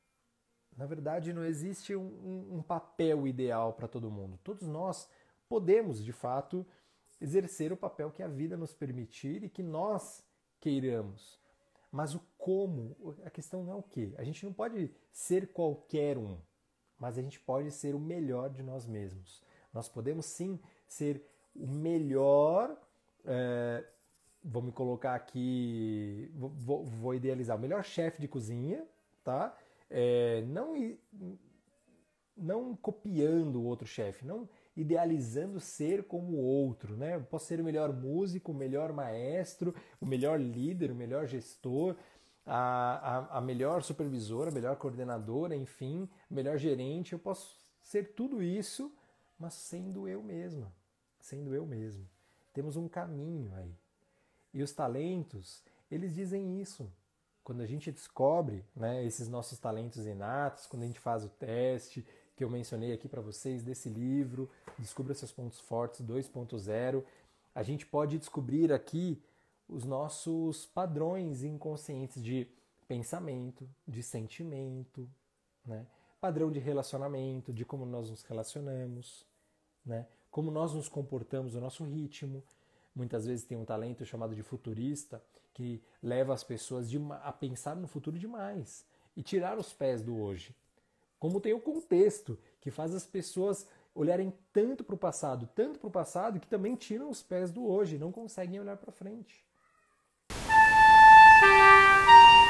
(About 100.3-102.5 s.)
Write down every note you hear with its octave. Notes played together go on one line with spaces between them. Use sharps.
A5
G4
A#5